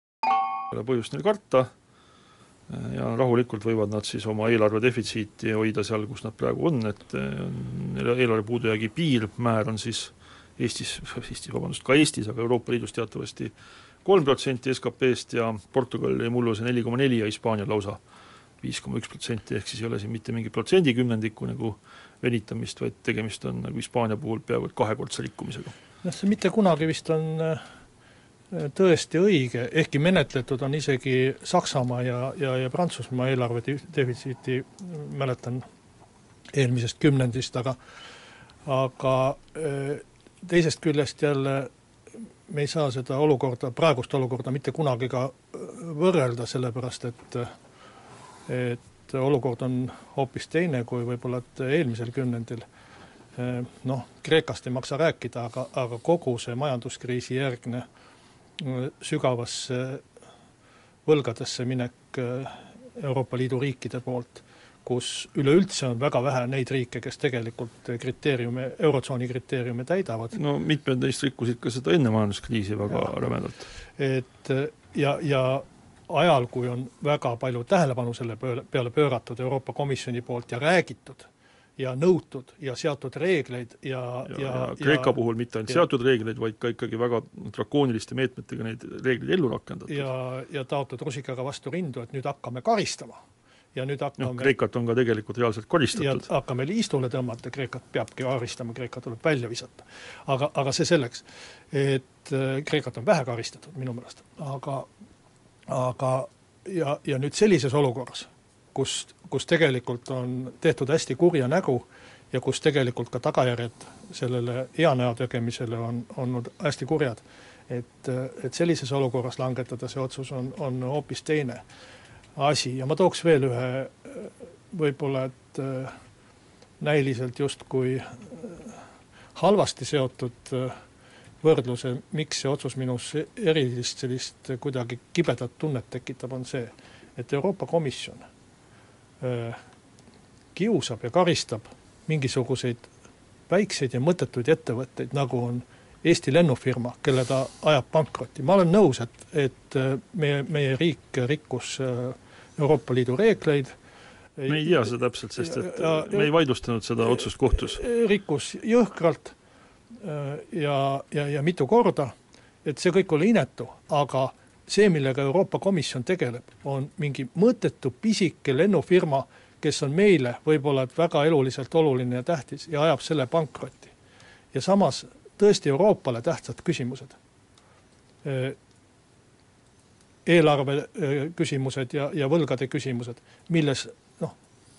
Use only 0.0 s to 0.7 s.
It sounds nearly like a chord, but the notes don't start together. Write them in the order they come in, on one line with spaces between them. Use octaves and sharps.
A5 G5 C#6